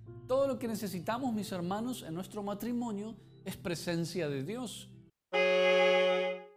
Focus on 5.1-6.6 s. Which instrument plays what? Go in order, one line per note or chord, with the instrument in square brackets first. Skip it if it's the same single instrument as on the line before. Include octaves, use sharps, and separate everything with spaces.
[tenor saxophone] F#3 [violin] G#4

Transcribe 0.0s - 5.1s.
Todo lo que necesitamos, mis hermanos, en nuestro matrimonio es presencia de Dios.